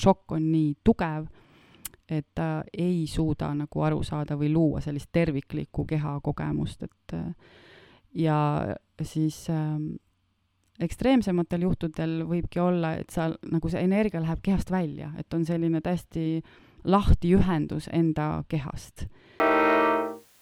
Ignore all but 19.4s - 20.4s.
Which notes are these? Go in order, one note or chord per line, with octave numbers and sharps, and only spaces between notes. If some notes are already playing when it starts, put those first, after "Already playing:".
Already playing: A2 A3 D#4 G4 A#4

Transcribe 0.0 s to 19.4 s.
šokk on nii tugev, et ta ei suuda nagu aru saada või luua sellist terviklikku kehakogemust, et ja siis äh, ekstreemsematel juhtudel võibki olla, et sa nagu see energia läheb kehast välja, et on selline täiesti lahtiühendus enda kehast